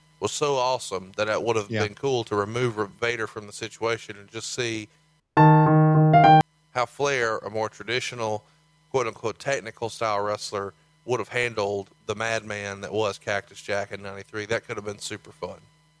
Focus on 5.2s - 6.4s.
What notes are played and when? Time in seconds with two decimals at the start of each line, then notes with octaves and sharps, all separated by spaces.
5.37 D#3 A5
5.66 D#3
5.95 D#3
6.13 F5
6.24 D#3 G5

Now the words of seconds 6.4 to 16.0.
how Flair, a more traditional, quote unquote, technical style wrestler, would have handled the madman that was Cactus Jack in '93. That could have been super fun.